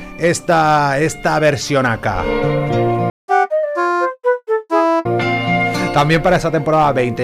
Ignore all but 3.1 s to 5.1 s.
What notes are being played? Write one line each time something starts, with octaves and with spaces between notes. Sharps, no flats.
G4 F#5
D#5
D5
F4 C#5
C5
B4
A4
E4 G#4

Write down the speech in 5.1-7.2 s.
también para esta temporada 20.